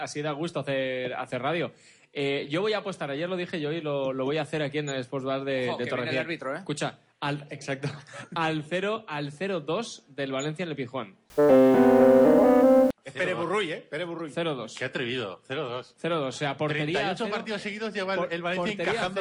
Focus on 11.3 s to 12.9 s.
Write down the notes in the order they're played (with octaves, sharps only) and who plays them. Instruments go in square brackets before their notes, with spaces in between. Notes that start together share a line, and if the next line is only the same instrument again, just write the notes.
[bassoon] D3
[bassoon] C3 [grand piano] C4
[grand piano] B3
C4
[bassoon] D#3 [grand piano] D4
[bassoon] G#3
[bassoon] B3 [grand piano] C4
[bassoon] C4 [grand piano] D4